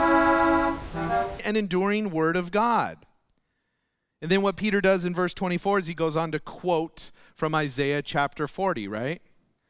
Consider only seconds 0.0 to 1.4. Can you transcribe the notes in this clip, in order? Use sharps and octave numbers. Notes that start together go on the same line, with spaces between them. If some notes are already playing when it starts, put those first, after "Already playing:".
Already playing: C#4 E4
E3 G3
G3 A#3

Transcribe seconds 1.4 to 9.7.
and enduring word of God. And then what Peter does in verse 24 is he goes on to quote from Isaiah chapter 40, right?